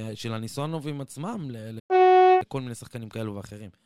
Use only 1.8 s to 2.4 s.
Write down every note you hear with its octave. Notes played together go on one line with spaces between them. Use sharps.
F#4